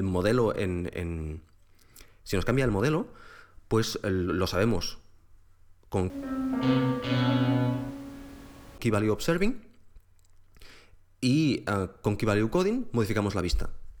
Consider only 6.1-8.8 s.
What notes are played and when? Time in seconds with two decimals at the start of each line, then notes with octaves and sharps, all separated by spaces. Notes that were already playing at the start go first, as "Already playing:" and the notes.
Already playing: C#4
6.23 C4
6.53 A#3
6.63 C3 B3
7.04 B2 C#4
7.13 C4
7.23 C#4
7.44 C#4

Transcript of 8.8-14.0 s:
Key Value Observing y ah, con Key Value Coding modificamos la vista.